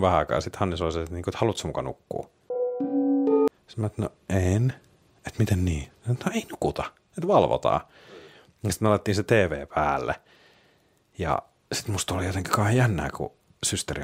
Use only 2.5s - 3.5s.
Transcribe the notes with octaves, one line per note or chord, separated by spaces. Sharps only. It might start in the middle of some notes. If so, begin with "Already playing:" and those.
Already playing: B4 F#5
C#4
A4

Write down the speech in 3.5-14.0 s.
Sitten mä että no en. Että miten niin? No ei nukuta, että valvotaan. Ja sitten me laitettiin se TV päälle. Ja sitten musta oli jotenkin kauhean jännää, kun systeri